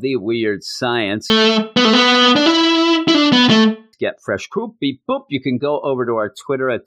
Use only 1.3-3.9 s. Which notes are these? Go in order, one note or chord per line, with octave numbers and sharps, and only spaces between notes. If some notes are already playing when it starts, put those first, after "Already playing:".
Already playing: A3
B3
A3
B3
D4
E4
E4
D4
B3
A3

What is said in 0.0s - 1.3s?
the weird science.